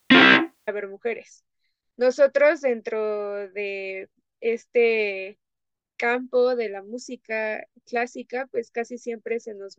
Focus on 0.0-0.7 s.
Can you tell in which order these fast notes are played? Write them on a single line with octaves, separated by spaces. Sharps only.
C4 F4 G4 E4